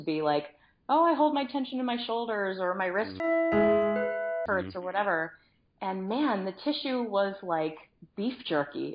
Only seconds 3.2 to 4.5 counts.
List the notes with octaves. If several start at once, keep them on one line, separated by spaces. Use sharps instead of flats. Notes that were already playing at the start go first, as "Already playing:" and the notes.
Already playing: E4 E5
G#3 E5
B4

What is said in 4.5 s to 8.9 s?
hurts or whatever. And man, the tissue was like beef jerky.